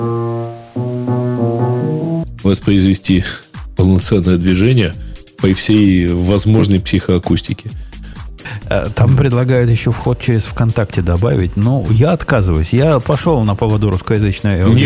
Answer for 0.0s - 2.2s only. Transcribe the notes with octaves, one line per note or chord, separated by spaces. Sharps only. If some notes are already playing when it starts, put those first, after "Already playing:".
Already playing: A#2
B2
B2
A#2
B2
D#3
E3